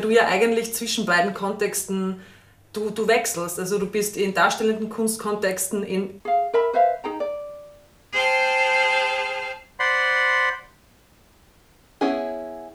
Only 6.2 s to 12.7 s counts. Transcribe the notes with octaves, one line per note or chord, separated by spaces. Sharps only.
G#4 F5
A#4 E5 B5
B4 C5 E5 F5
D#4 G#4 G5 A#5
D5
G#4 C5 G5 A5 F6
C5 D5 F#5 B5 C6
B3 C#4 E4 G#4